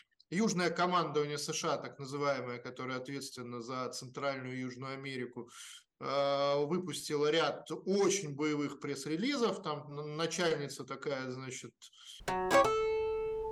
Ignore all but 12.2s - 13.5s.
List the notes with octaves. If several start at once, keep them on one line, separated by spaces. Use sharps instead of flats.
F#3
E4 G4 A4 C#5
A4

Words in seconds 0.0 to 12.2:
Южное командование США, так называемое, которое ответственно за Центральную и Южную Америку, э, выпустило ряд очень боевых пресс-релизов. Там начальница такая, значит,